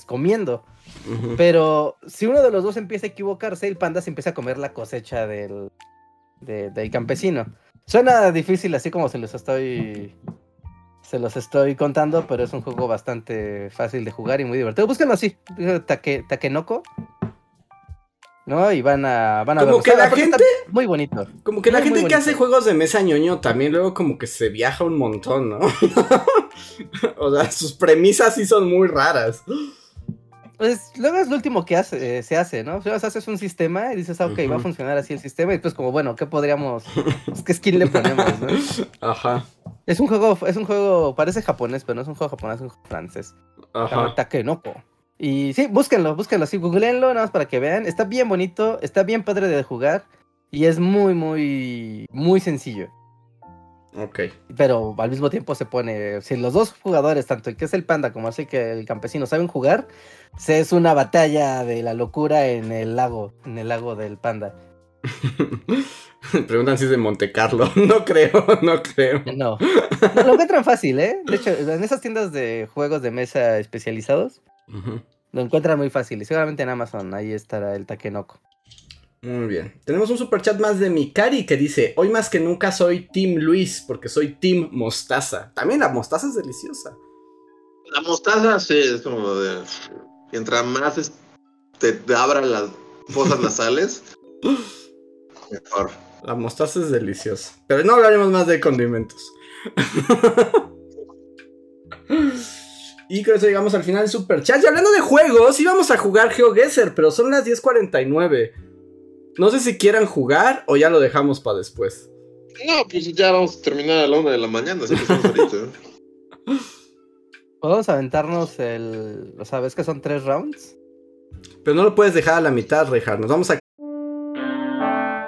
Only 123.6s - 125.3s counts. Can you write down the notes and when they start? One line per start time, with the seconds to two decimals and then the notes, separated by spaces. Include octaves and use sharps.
123.81 D4
124.36 C3
124.80 A3 D5 G5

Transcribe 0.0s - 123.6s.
comiendo. Pero si uno de los dos empieza a equivocarse, el panda se empieza a comer la cosecha del, de- del campesino. Suena difícil así como se los estoy se los estoy contando, pero es un juego bastante fácil de jugar y muy divertido. Búsquenlo así, Take, Takenoko. ¿No? Y van a van a Como verlo. que la gente- muy bonito. Como que la Muy, muy gente que hace juegos de mesa ñoño también luego como que se viaja un montón, ¿no? o sea, sus premisas sí son muy raras. Pues luego es lo último que hace, eh, se hace, ¿no? O sea, haces un sistema y dices, ah, ok, va a funcionar así el sistema. Y pues como, bueno, ¿qué podríamos? pues, ¿Qué skin le ponemos, no? Ajá, Es un juego, es un juego, parece japonés, pero no es un juego japonés, es un juego francés. Ajá. Takenoko. Y sí, búsquenlo, búsquenlo, sí, googleenlo nada más para que vean. Está bien bonito, está bien padre de jugar y es muy, muy, muy sencillo. Ok. Pero al mismo tiempo se pone, si los dos jugadores, tanto el que es el panda como así que el campesino saben jugar, se es una batalla de la locura en el lago, en el lago del panda. Preguntan si es de Monte Carlo. No creo, no creo. No, no, lo encuentran fácil, ¿eh? De hecho, en esas tiendas de juegos de mesa especializados, Ujú. Lo encuentran muy fácil y seguramente en Amazon ahí estará el Takenoko. Muy bien. Tenemos un super chat más de Mikari que dice: Hoy más que nunca soy Team Luis porque soy Team Mostaza. También la mostaza es deliciosa. La mostaza sí, es como de. Mientras más es- te, te abran las fosas nasales, mejor. La mostaza es deliciosa. Pero no hablaremos más de condimentos. y con eso llegamos al final del super chat. Y hablando de juegos, íbamos a jugar GeoGuessr, pero son las 10:49. No sé si quieran jugar o ya lo dejamos para después. No, pues ya vamos a terminar a la una de la mañana, así que estamos ahorita. Podemos aventarnos el. O sea, ¿ves que son tres rounds? Pero no lo puedes dejar a la mitad, Rejar. Nos vamos a